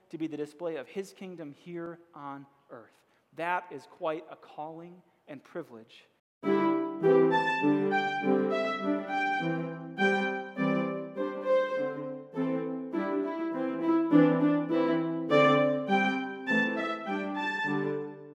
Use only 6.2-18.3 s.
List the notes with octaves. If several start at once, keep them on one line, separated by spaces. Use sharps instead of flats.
D3 G3 D4 E4
E3 C4 G4
A5
D3 G3 D4
G5
D3 G3 C4
E5
G3 D4
G5
E3 C4
G3 C4 G5
E3 G3 C4 D5
G3 D4 C5
C5
D3 C4
E3 C4 A4
G3 D4 E4
E4
E3 C4
E4
E3 C4 D4
D4
E3 C4 E4
D3 C4 D5
G3 C4 G5
E3 A3 C4 A5
E5
G3 D4 G5
A5
D3 G3 D4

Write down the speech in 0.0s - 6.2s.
to be the display of his kingdom here on earth. That is quite a calling and privilege